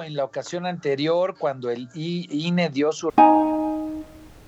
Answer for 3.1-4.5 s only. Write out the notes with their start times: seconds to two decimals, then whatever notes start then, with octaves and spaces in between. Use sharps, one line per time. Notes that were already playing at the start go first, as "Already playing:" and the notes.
3.18 D#4 G#5 A#5